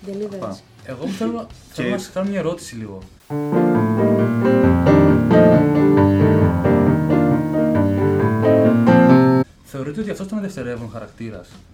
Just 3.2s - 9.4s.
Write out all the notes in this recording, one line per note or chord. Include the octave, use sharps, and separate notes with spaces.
D3
F3 A#3 D4 F4
A2
G3 A#3 D#4
A#2
G3 C4
F2
D#3 G3 D4
A#2
F3 A3 D#4
D3
G3 D4
G2
D#3 A3
F2
C3 G3 A#3 D4
D#3
A#3 D4 F4
D#3
A#3 D#4
G2
D3 G3
A2
A3 C4 D#4
A#2
F3 C4
C3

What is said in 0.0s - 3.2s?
Deliverance. αυτά. Εγώ θέλω, θέλω Και- να σας κάνω μια ερώτηση λίγο.